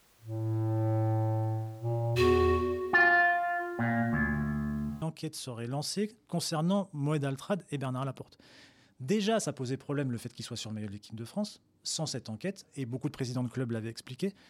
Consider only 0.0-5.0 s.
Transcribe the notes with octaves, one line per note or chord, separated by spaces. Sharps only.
A2
A#2
E2 F#4
F4
A#2
D2